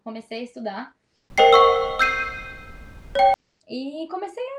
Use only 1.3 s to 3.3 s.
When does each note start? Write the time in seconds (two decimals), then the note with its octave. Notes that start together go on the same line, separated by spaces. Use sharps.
1.38 A#4 C5 D#5 G5 C7
1.53 F#5 C#6 E6
1.99 E6 G6 C7 D#7
3.15 C#5 G5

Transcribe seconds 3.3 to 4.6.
e comecei